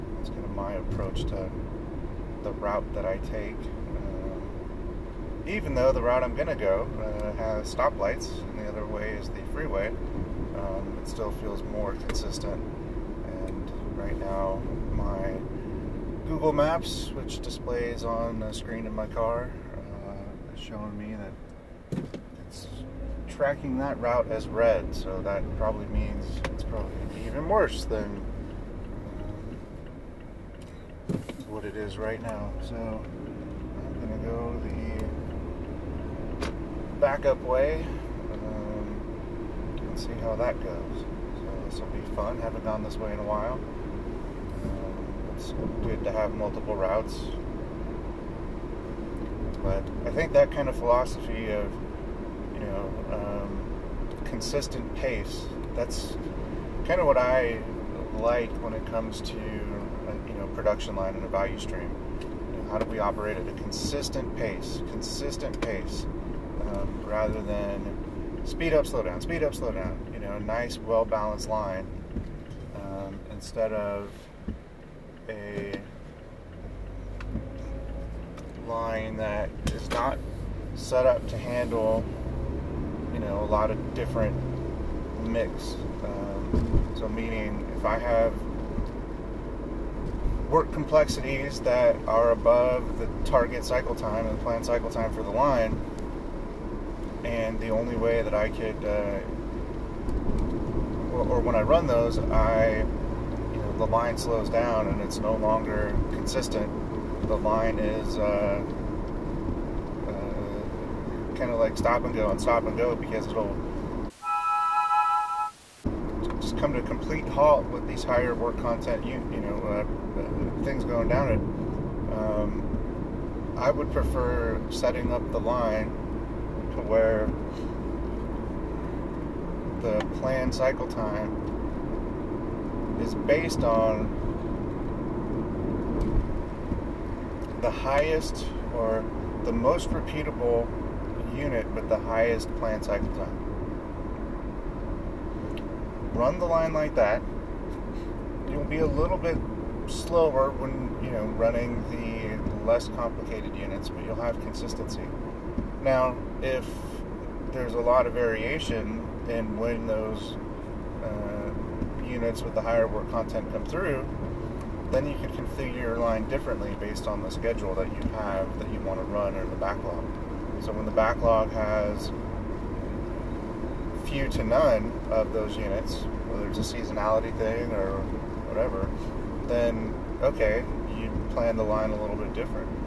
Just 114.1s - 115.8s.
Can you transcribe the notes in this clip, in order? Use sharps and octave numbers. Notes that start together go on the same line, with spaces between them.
G#5 B5 E6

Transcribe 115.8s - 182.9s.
just come to a complete halt with these higher work content, you, you know, uh, uh, things going down it. Um, I would prefer setting up the line to where the planned cycle time is based on the highest or the most repeatable unit with the highest planned cycle time. Run the line like that. You'll be a little bit slower when you know running the less complicated units, but you'll have consistency. Now, if there's a lot of variation in when those uh, units with the higher work content come through, then you can configure your line differently based on the schedule that you have that you want to run or the backlog. So when the backlog has few to none of those units, whether it's a seasonality thing or whatever, then okay, you plan the line a little bit different.